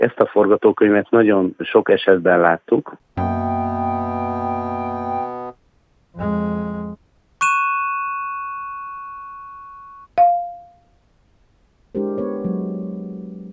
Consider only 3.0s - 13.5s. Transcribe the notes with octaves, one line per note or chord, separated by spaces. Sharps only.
F#2 B2 A#3 B3 E5 G5
F2 G#3
C#6 F#6 D#7 E7
F5
G#3 D4 E4 G4 A#4 C5
B3 B4 C#5
F#3 G#3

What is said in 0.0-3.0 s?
ezt a forgatókönyvet nagyon sok esetben láttuk